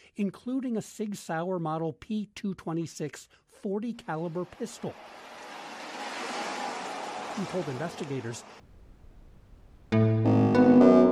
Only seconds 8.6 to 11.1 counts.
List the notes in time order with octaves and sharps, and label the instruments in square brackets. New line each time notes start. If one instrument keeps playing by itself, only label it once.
[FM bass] A2
[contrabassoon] G#1
[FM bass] B3
[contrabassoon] F#2